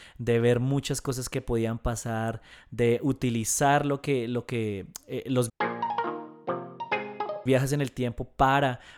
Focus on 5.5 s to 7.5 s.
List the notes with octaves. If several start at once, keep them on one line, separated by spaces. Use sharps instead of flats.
A#2 F3 A#3 G#4 G#5
A#5
G#5
A#4 A#5
D#3 A#3 F4
C3 F3 A#3
A#5
C3 G#3 C4 G#4 G#5
G#4 G#5
D#5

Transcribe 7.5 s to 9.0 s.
viajes en el tiempo para,